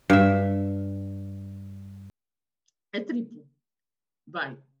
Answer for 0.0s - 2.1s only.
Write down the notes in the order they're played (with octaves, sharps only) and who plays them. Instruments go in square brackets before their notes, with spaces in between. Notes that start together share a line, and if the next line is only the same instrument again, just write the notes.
[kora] G2 E5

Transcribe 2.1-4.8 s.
a triplo. Bem,